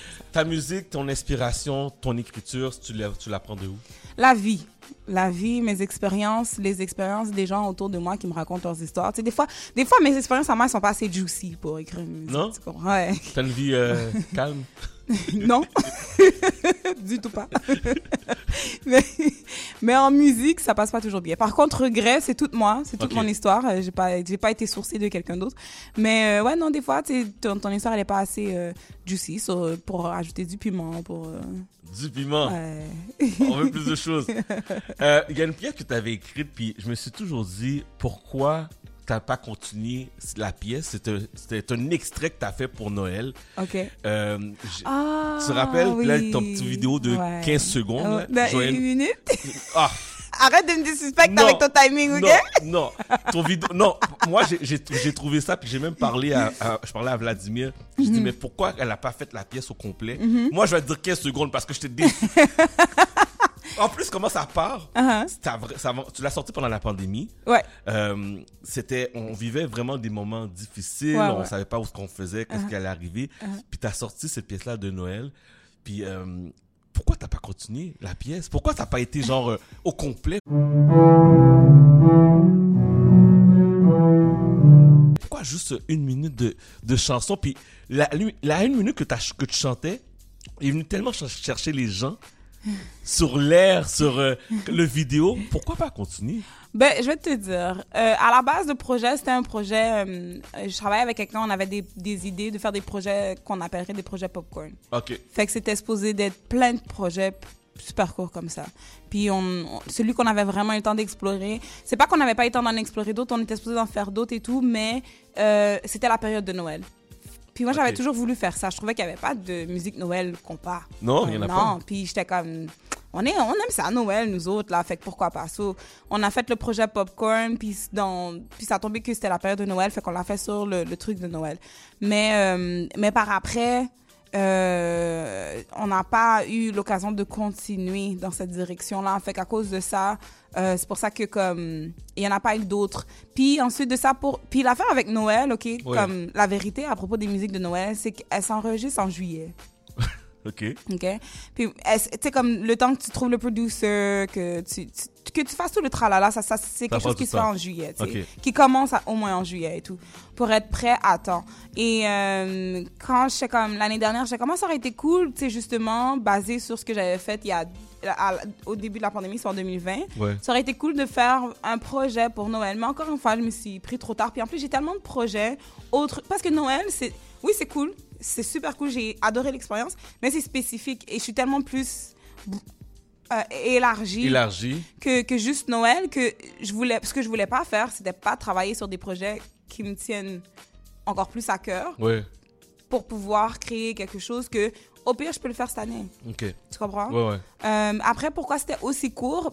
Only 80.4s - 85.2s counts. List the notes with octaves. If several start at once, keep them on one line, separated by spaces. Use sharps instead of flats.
D3
E3
C2 C3 E3
D3
E3
F#3
F#1 E2 B2 F#3
F#3
F#3
E3
B1 B2
D3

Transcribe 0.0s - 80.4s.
Ta musique, ton inspiration, ton écriture, tu la, tu la prends de où? La vie. La vie, mes expériences, les expériences des gens autour de moi qui me racontent leurs histoires. Tu sais, des fois, des fois, mes expériences à moi, elles sont pas assez juicy pour écrire une musique. Non? tu comprends? Ouais. T'as une vie euh, calme? non, du tout pas. mais, mais en musique, ça passe pas toujours bien. Par contre, regret, c'est toute moi, c'est toute mon histoire. Euh, J'ai pas, j'ai pas été sourcée de quelqu'un d'autre. Mais euh, ouais, non, des fois, ton, ton histoire, elle est pas assez euh, juicy so, pour ajouter du piment, pour. euh, Du piment. Ouais. On veut plus de choses. Euh, Il y a une pièce que tu avais écrite, puis je me suis toujours dit pourquoi t'as pas continué la pièce. C'était un extrait que t'as fait pour Noël. Ok. Euh, Ah, tu te rappelles? Oui. là, ton petit vidéo de Ouais. 15 secondes? Là. Ben, Joël- une minute. Ah! Arrête de me disrespect Non, avec ton timing, ok? Non, non, ton vidéo, non. Moi, j'ai- trouvé ça, puis j'ai même parlé à, à- je parlais à Vladimir. Je dis, Mhm. mais pourquoi elle a pas fait la pièce au complet? Mhm. Moi, je vais te dire 15 secondes parce que je t'ai dit. en plus, comment ça part? Ta ça va- tu l'as sorti pendant la pandémie. Ouais. Euh, c'était, on vivait vraiment des moments difficiles. Ouais, on ouais. savait pas où ce qu'on faisait, qu'est-ce Uh-huh. qui allait arriver. Uh-huh. Puis t'as sorti cette pièce-là de Noël. Puis euh, pourquoi t'as pas continué la pièce? Pourquoi t'as pas été genre euh, au complet?